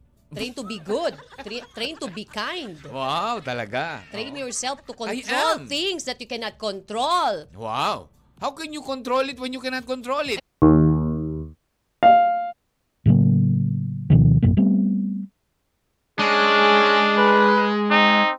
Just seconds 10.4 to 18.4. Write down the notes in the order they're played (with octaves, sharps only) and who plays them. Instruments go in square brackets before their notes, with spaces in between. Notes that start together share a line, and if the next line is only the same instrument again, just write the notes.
[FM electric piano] D#2
[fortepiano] F5
[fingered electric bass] A2 C#3 F#3 A#3
D2 B2 D#3 F3
A1 F#2 B2 A#3
G3 A3 B3 C4
[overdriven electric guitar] G#3 [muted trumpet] C#4 [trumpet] D4 [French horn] G#4
[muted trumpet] B4
[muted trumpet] C4 [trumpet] D#4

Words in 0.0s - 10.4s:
Train to be good. Tra- train to be kind. Wow, talaga. Train Oo. yourself to control things that you cannot control. Wow. How can you control it when you cannot control it?